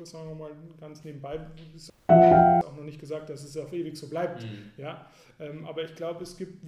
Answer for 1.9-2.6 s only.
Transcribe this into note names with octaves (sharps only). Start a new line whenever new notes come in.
F3 E5 F#5
F3 F5 G5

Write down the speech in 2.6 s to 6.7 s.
auch noch nicht gesagt, dass es auf ewig so bleibt. Mhm. Ja? Ähm, aber ich glaube, es gibt